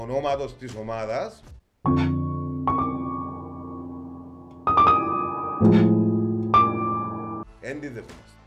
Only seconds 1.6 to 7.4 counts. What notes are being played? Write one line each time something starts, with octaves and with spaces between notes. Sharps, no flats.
F2 D3 F3 C#6
C#6
D6
D#6
D6
D#6
A2 F3 G#3
D6